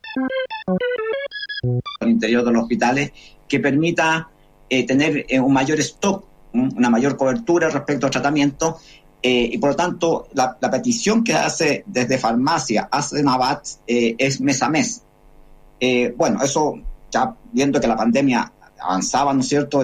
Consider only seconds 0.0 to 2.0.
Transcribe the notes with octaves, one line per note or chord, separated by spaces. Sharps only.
A5
C4
C5
A5
F#3
B4
A4
C#5
G#6
G#6
B2
D6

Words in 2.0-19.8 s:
al interior de los hospitales, que permita eh, tener un mayor stock, una mayor cobertura respecto al tratamiento eh, y por lo tanto, la, petición que hace desde farmacia a Senabat eh, es mes a mes. Eh, bueno, eso ya viendo que la pandemia avanzaba, ¿no es cierto?